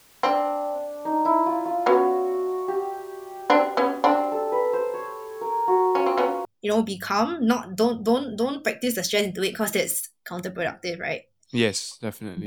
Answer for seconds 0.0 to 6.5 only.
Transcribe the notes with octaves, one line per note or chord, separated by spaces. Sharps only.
C4 D4
D#4
E4
F4
F4
B3 C#4 F#4
G4
C4 D4
B3 C#4
C4 D4
A4
B4
C5
C#5
A#4
F#4
C#4 F4
C4
B3 C#4